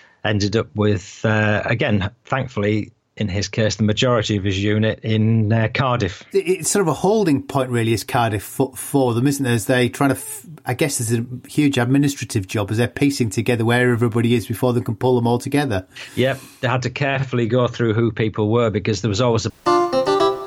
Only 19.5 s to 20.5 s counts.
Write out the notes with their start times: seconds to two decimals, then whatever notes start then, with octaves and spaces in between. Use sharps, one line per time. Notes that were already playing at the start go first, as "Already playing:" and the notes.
19.66 D4 F4
19.93 C4
20.07 D4 G4
20.20 E4 G4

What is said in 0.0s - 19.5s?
ended up with, uh, again, thankfully, in his case, the majority of his unit in uh, Cardiff. It's sort of a holding point, really, is Cardiff for, for them, isn't there? As they trying to, f- I guess, there's a huge administrative job as they're piecing together where everybody is before they can pull them all together. Yep, they had to carefully go through who people were because there was always a